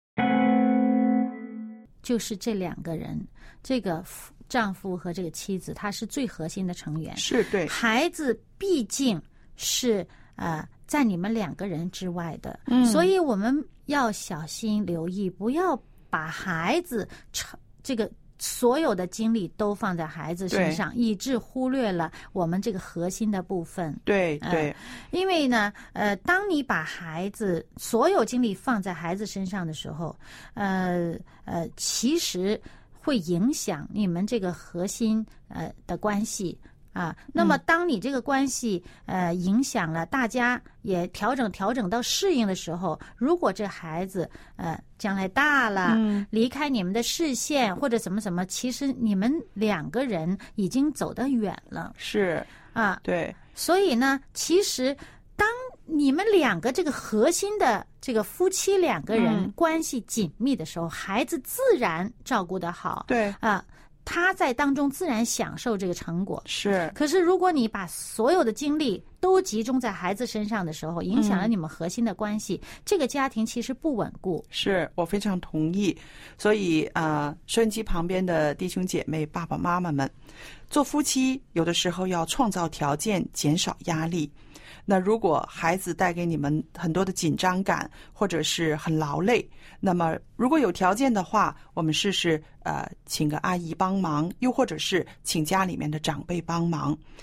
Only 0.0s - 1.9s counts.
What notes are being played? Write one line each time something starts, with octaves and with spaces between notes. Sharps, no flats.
A3 B3 C4 F#5 G#5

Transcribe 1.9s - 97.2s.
就是这两个人，这个丈夫和这个妻子，他是最核心的成员。是对，孩子毕竟是呃在你们两个人之外的，嗯所以我们要小心留意，不要把孩子成这个。所有的精力都放在孩子身上，以致忽略了我们这个核心的部分。对对，嗯因为呢，呃，当你把孩子所有精力放在孩子身上的时候，呃呃，其实会影响你们这个核心呃的关系。啊，那么当你这个关系呃影响了，大家也调整调整到适应的时候，如果这孩子呃将来大了，离开你们的视线或者怎么怎么，其实你们两个人已经走得远了是，啊。对，所以呢，其实当你们两个这个核心的这个夫妻两个人嗯。关系紧密的时候，孩子自然照顾得好。对，啊，他在当中自然享受这个成果。是，可是，如果你把所有的精力都集中在孩子身上的时候，影响了你们核心的关系，这个家庭其实不稳固。是我非常同意。所以啊、呃收音机旁边的弟兄姐妹、爸爸妈妈们，做夫妻有的时候要创造条件，减少压力。那如果孩子带给你们很多的紧张感，或者是很劳累，那么如果有条件的话，我们试试呃，请个阿姨帮忙，又或者是请家里面的长辈帮忙。